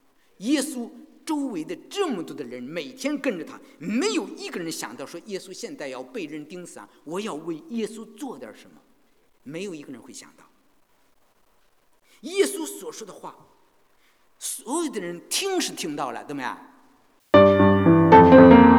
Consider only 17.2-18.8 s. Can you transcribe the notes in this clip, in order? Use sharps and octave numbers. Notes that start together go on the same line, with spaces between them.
G2 D5
G2
E3
F2 A4
C4
F2
A#3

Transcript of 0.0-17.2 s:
耶稣周围的这么多的人每天跟着他，没有一个人想到说耶稣现在要被人钉死啊！我要为耶稣做点什么，没有一个人会想到。耶稣所说的话。所有的人听是听到了，怎么样？